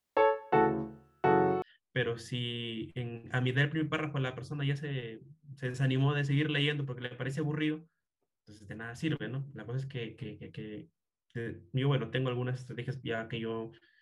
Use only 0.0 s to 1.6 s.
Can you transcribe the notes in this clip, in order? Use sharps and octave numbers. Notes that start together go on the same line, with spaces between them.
A4 C#5
D2 C#3 E3 F#4 A4
F#2 C#3 E3 F#4 A4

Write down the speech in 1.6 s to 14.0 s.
pero si en, a mitad del primer párrafo la persona ya se, se, desanimó de seguir leyendo porque le parece aburrido, entonces de nada sirve, ¿no? La cosa es que, que, que, que yo, bueno, tengo algunas estrategias ya que yo